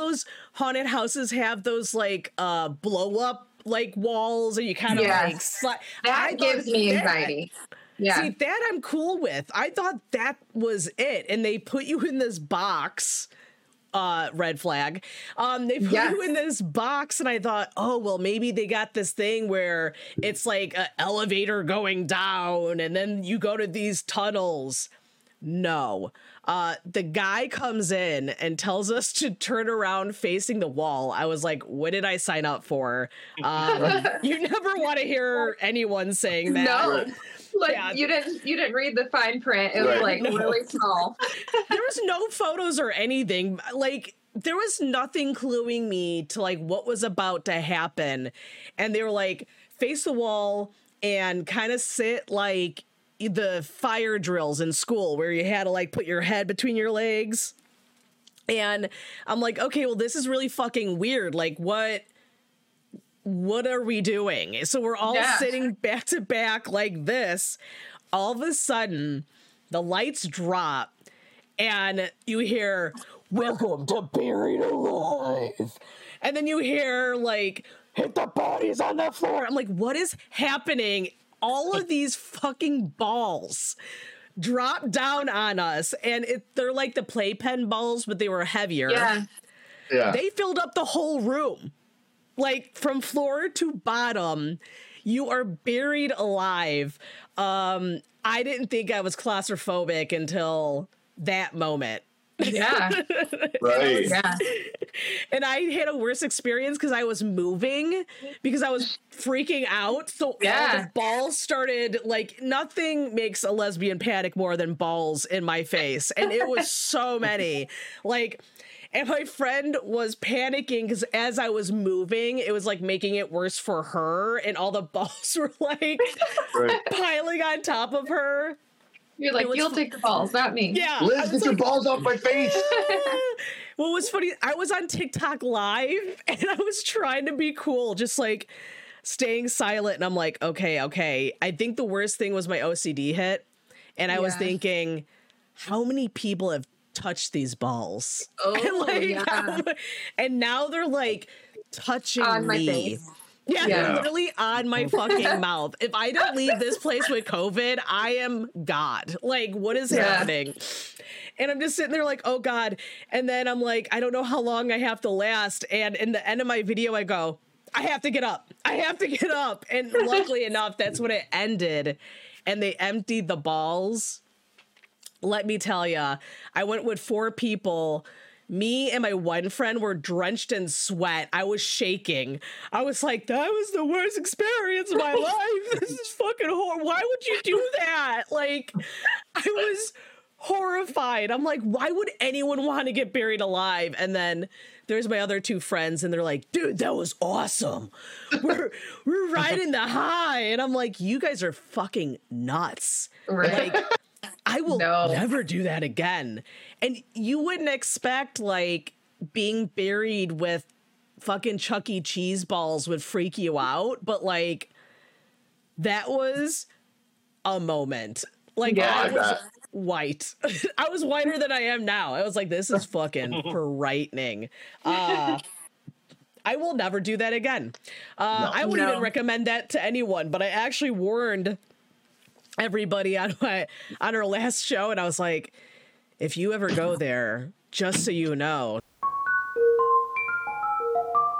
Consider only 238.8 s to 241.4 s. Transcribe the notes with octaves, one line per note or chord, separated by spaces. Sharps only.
C#6
F#6
A#4
C6
D7
F6
G#5
E6
A#4
F5
D6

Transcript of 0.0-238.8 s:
those haunted houses have those like uh blow up like walls and you kind of Yes. like sli- That I gives me that- anxiety. Yeah. See, that I'm cool with. I thought that was it. And they put you in this box. Uh, red flag. Um, they put Yes. you in this box, and I thought, oh well, maybe they got this thing where it's like an elevator going down, and then you go to these tunnels. No. Uh, the guy comes in and tells us to turn around facing the wall. I was like, what did I sign up for? Um, you never want to hear anyone saying that. no. Like Yeah. you didn't you didn't read the fine print. It was Right. like No. really small. there was no photos or anything. Like there was nothing cluing me to like what was about to happen. And they were like, face the wall and kind of sit like the fire drills in school where you had to like put your head between your legs. And I'm like, okay, well, this is really fucking weird. Like, what? What are we doing? So we're all Yeah. sitting back to back like this. All of a sudden, the lights drop, and you hear, Welcome to Buried Alive. And then you hear, like, hit the bodies on the floor. I'm like, what is happening? All of these fucking balls drop down on us, and it, they're like the playpen balls, but they were heavier. Yeah. Yeah. They filled up the whole room. Like from floor to bottom, you are buried alive. Um, I didn't think I was claustrophobic until that moment. Yeah. right. Oh, yeah. And I had a worse experience because I was moving because I was freaking out. So Yeah. the balls started like nothing makes a lesbian panic more than balls in my face. And it was so many. Like and my friend was panicking because as I was moving, it was like making it worse for her, and all the balls were like Right. piling on top of her. You're like, It was you'll fu- take the balls, not me. Yeah. Liz, was get your balls off my face. what was funny, I was on TikTok live and I was trying to be cool, just like staying silent. And I'm like, okay, okay. I think the worst thing was my OCD hit. And I was thinking, how many people have touched these balls? Oh, and, like, yeah. how- and now they're like touching On my me. face. Yeah, Yeah. literally on my fucking mouth. If I don't leave this place with COVID, I am God. Like, what is Yeah. happening? And I'm just sitting there like, oh God. And then I'm like, I don't know how long I have to last. And in the end of my video, I go, I have to get up. I have to get up. And luckily enough, that's when it ended. And they emptied the balls. Let me tell you, I went with four people. Me and my one friend were drenched in sweat. I was shaking. I was like, that was the worst experience of my life. This is fucking horrible. Why would you do that? Like, I was horrified. I'm like, why would anyone want to get buried alive? And then there's my other two friends, and they're like, dude, that was awesome. We're we're riding the high. And I'm like, you guys are fucking nuts. Right. Like, I will No. never do that again. And you wouldn't expect like being buried with fucking Chuck E. Cheese balls would freak you out, but like that was a moment. Like Yeah, I I was white. I was whiter than I am now. I was like, this is fucking frightening. Uh I will never do that again. Uh, No. I wouldn't No. even recommend that to anyone, but I actually warned everybody on my on our last show, and I was like, if you ever go there, just so you know,